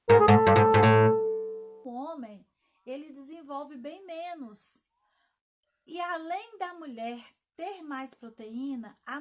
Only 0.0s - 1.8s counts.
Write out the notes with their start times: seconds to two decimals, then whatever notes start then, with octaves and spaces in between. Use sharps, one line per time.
0.09 G#2 A#4
0.20 G#4
0.28 G#2 A4
0.47 G2
0.56 G#2
0.74 G#2
0.83 A2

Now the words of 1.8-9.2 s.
o homem ele desenvolve bem menos. E além da mulher ter mais proteína, a